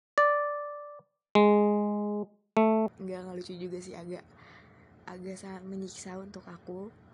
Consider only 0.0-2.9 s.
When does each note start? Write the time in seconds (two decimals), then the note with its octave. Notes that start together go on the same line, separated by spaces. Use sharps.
0.18 D5
1.35 G#3
2.57 A3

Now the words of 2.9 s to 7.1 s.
Nggak nggak lucu juga sih. Agak agak sangat menyiksa untuk aku